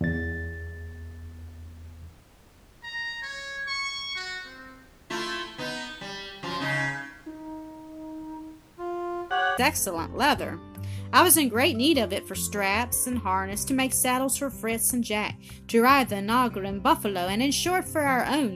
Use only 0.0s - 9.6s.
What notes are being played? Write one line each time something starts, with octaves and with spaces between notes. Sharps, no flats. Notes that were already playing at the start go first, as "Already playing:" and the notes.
E2 A6
A#5
C#5
C#6
F#4
C4
A3 E4 F4
B3 D#4
G3
F#2 F3 F4
C#3 D#4
D#4
F4
G4 C#5 F#5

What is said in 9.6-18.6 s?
excellent leather. I was in great need of it for straps and harness to make saddles for Fritz and Jack, to ride the onager and buffalo, and in short for our own